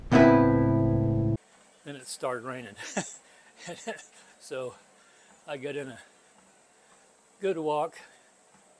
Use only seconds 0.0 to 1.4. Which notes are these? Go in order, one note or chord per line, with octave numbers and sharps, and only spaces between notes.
C#2 A2 B3 C4 E4 B4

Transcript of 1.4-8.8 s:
then it started raining. so I got in a good walk